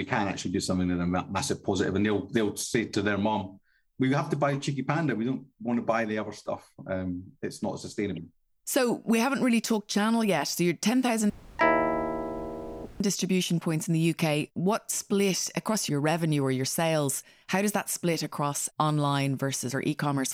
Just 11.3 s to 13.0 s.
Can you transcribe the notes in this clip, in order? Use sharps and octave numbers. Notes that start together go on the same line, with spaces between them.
D#2 E4 A#5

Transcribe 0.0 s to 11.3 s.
we can actually do something in a massive positive. And they'll they'll say to their mom we have to buy cheeky panda. We don't want to buy the other stuff. Um, it's not sustainable so we haven't really talked channel yet. So your 10,000